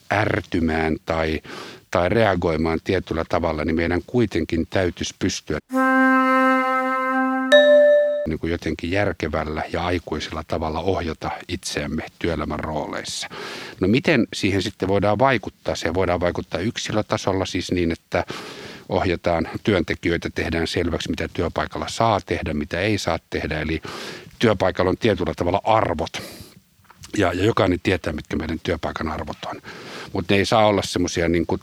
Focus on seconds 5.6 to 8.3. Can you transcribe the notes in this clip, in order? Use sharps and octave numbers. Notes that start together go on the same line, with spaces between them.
C4
D5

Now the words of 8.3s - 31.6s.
niin kuin jotenkin järkevällä ja aikuisella tavalla ohjata itseämme työelämän rooleissa. No miten siihen sitten voidaan vaikuttaa? Se voidaan vaikuttaa yksilötasolla siis niin, että ohjataan työntekijöitä, tehdään selväksi, mitä työpaikalla saa tehdä, mitä ei saa tehdä. Eli työpaikalla on tietyllä tavalla arvot ja, ja jokainen tietää, mitkä meidän työpaikan arvot on. Mutta ne ei saa olla semmoisia niin kuin